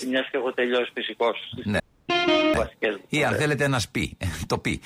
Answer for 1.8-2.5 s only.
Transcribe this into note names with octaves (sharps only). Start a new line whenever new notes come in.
F4
D#4